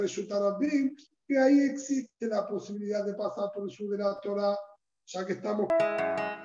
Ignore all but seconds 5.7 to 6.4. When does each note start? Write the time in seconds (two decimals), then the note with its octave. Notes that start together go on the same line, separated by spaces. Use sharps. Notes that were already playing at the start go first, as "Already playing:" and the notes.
Already playing: E4 E5
5.80 G#3
5.98 F#2
6.17 G#3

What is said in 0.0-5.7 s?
resulta Rabbim, que ahí existe la posibilidad de pasar por el sur de la Torah, ya que estamos